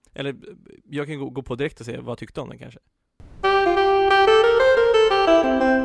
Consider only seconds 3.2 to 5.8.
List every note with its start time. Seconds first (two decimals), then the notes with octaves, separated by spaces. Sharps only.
3.44 G4
3.66 F4
3.76 G4
4.10 G4
4.27 A4
4.43 A#4
4.60 C5
4.77 A#4
4.94 A4
5.10 G4
5.27 E4
5.43 C4
5.60 C4